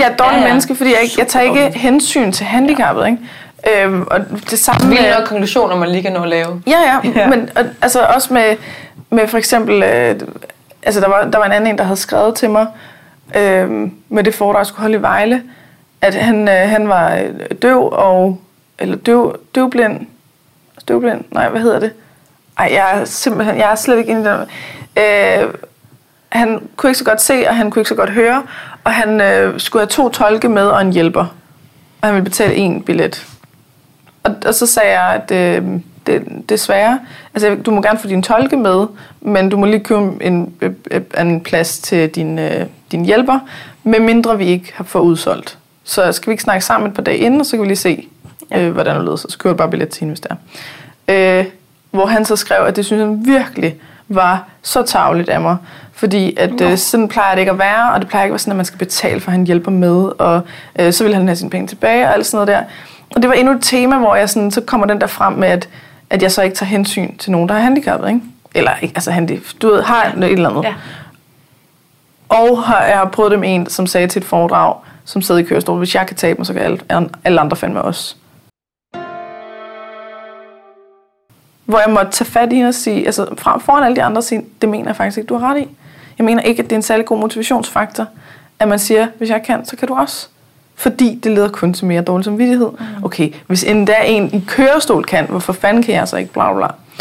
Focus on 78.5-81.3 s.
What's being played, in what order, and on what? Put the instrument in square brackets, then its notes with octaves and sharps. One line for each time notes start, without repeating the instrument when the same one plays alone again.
[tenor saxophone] A3 [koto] F4 [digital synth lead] G4 [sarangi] D#5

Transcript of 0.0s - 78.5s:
jeg er et dårligt Ja, ja, menneske, fordi jeg, ikke, jeg tager ikke Dårligt. hensyn til handicappet, ikke? Øhm, og det samme Vilde med- nok konklusioner, man lige kan nå at lave. Ja, ja, Ja. ja. men og, altså også med, med for eksempel, øh, altså der var, der var en anden en, der havde skrevet til mig, øh, med det foredrag, jeg skulle holde i Vejle, at han, øh, han var øh, døv og, eller døv, døvblind, døvblind, nej, hvad hedder det? Ej, jeg er simpelthen, jeg er slet ikke inde i den. Øh, han kunne ikke så godt se, og han kunne ikke så godt høre, og han øh, skulle have to tolke med og en hjælper. Og han ville betale en billet. Og, og så sagde jeg, at øh, det, desværre, altså du må gerne få din tolke med, men du må lige købe en, øh, øh, en plads til din, øh, din hjælper, medmindre vi ikke har fået udsolgt. Så skal vi ikke snakke sammen et par dage inden, og så kan vi lige se, øh, hvordan det lyder. Så køber du bare billet til hende, hvis det er. Øh, hvor han så skrev, at det synes han virkelig var så tavligt af mig. Fordi at øh, sådan plejer det ikke at være, og det plejer ikke at være sådan, at man skal betale for, at han hjælper med, og øh, så vil han have sine penge tilbage, og alt sådan noget der. Og det var endnu et tema, hvor jeg sådan, så kommer den der frem med, at, at jeg så ikke tager hensyn til nogen, der er handicappet, ikke? Eller ikke, altså handi, du ved, har et eller andet. Ja. Og har, jeg har prøvet det med en, som sagde til et foredrag, som sidder i kørestol, hvis jeg kan tabe mig, så kan alle, alle andre fandme også.